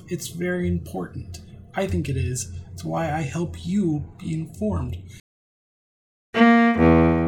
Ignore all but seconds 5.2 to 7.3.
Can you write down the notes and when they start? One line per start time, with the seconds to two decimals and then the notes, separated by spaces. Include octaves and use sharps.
6.34 A#3
6.79 E2